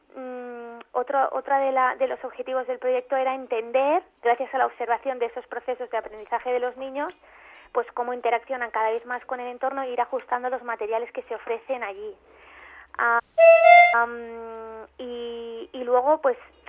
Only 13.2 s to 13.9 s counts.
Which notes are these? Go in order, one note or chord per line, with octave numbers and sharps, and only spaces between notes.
E5
F5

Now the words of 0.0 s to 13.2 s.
mm, otro, otra de, la, de los objetivos del proyecto era entender, gracias a la observación de esos procesos de aprendizaje de los niños, pues cómo interaccionan cada vez más con el entorno e ir ajustando los materiales que se ofrecen allí.